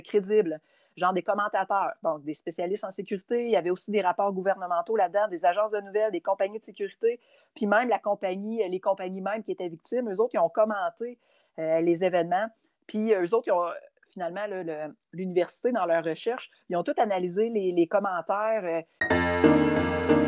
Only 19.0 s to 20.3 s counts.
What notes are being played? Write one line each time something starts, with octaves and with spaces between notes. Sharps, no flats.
A#6
F2 A6
D#3 A#3 D4
F2
D#3 A#3 D4